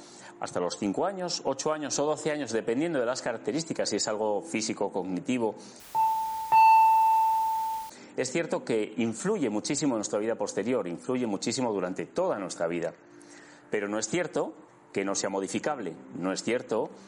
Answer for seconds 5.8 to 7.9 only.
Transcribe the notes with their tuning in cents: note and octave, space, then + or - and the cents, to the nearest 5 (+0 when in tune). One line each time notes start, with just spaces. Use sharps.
A5 +10
A5 +15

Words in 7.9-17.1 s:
es cierto que influye muchísimo en nuestra vida posterior, influye muchísimo durante toda nuestra vida. Pero no es cierto que no sea modificable, no es cierto